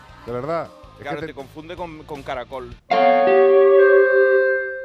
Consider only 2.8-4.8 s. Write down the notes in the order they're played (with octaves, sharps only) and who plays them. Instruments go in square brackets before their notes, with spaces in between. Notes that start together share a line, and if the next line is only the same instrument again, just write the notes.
[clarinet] B3 [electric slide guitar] A4 F5 [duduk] C#5
[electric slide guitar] G4
[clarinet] C5